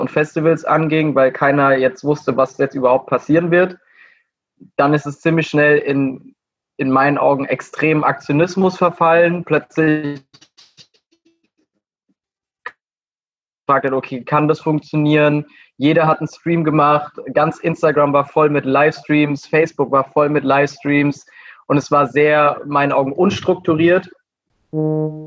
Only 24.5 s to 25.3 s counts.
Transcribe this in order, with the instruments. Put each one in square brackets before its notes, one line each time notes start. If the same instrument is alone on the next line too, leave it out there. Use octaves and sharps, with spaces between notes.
[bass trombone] D#3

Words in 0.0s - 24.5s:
und Festivals anging, weil keiner jetzt wusste, was jetzt überhaupt passieren wird dann ist es ziemlich schnell in, in meinen Augen extrem Aktionismus verfallen. Plötzlich fragt er, okay, kann das funktionieren? Jeder hat einen Stream gemacht, ganz Instagram war voll mit Livestreams, Facebook war voll mit Livestreams. Und es war sehr, in meinen Augen, unstrukturiert